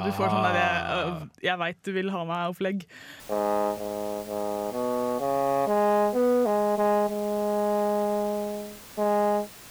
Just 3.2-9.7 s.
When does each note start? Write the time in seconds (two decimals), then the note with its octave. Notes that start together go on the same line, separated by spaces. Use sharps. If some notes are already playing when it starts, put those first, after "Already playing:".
3.30 G#2
3.78 G#2
4.25 G#2
4.73 B2
5.20 C#3
5.67 G#3
6.14 B3
6.46 G#3
6.78 G#3
7.10 G#3
8.99 G#3